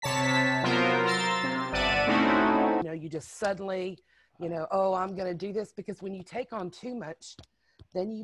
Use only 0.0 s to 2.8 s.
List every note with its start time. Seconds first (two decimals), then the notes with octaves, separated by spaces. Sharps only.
0.02 C3 C#5 A5 B6
0.63 F#3 B3 F4 A#4 C5
1.04 A#5 C6 E6 A6
1.43 C3
1.73 G1 D5 E5 F#5 A5 D#7
2.06 A3 C4 C#4 D#4 E4 F#4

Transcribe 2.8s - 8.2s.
know, you just suddenly, you know, oh, I'm going to do this because when you take on too much, then you